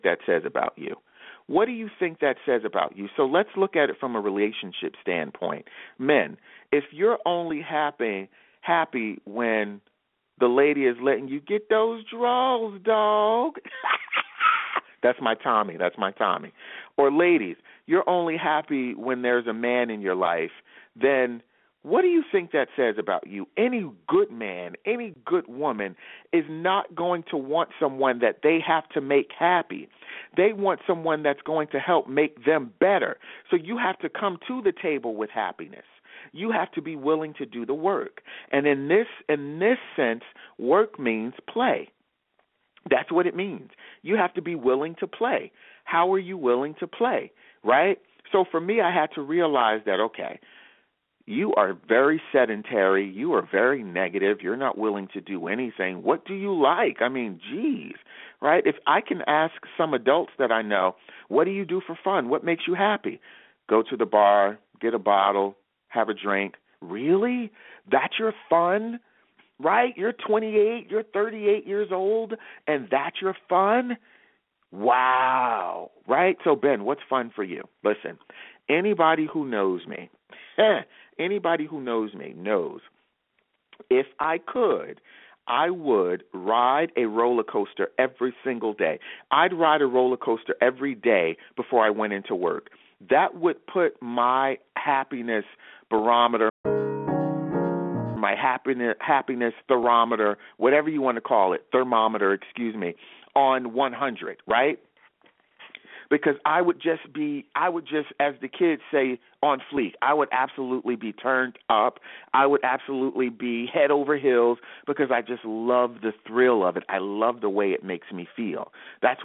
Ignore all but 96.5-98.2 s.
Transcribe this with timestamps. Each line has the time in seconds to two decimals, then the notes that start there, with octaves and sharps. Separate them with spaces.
96.65 C#3 G#3 D#4 A#4 D#5
97.07 D#3 F#3 C#4 F#4
97.51 F3 G#3 C#4 F4 A#4
97.94 A#2 G#3 D#4 G#4